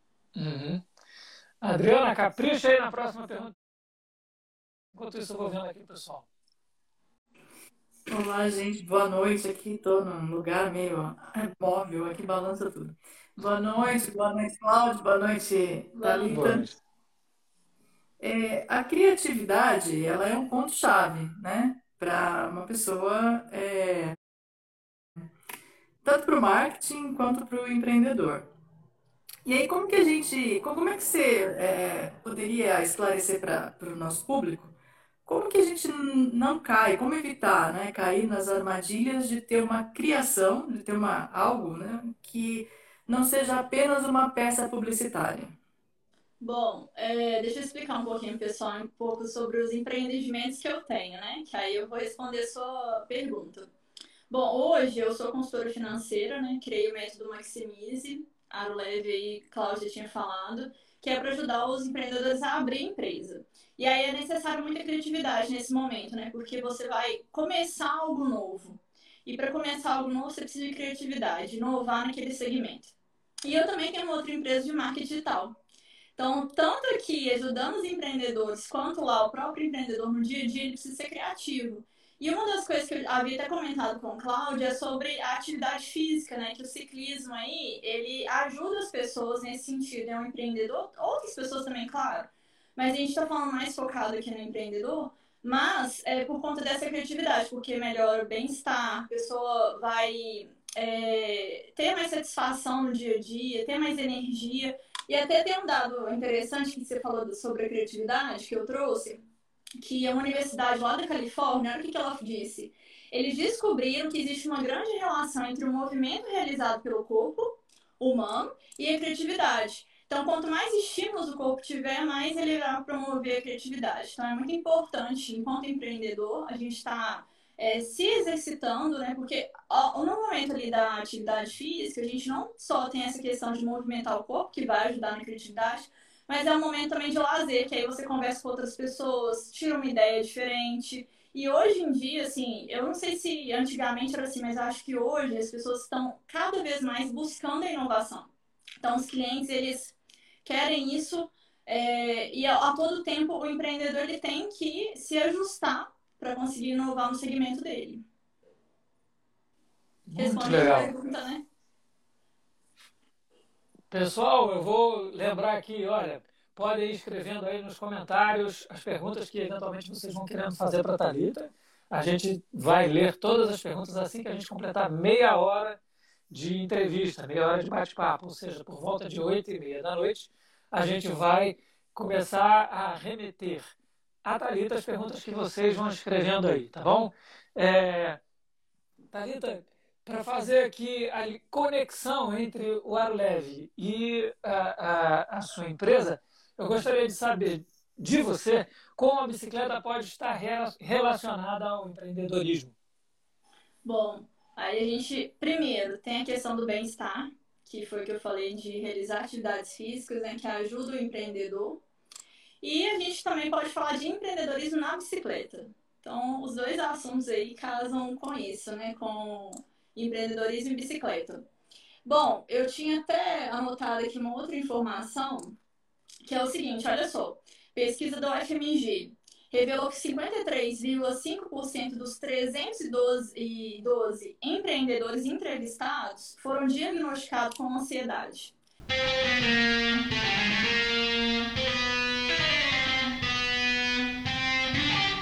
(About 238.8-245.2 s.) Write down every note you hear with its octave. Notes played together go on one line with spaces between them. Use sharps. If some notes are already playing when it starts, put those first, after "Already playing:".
C4
C4
B3
A#3
A3
G3
G#3
A3
A#3
C4
B3
E4
D#4
D4
C#4
C4
C4
B3
C4
C#4
D4
G#4
G4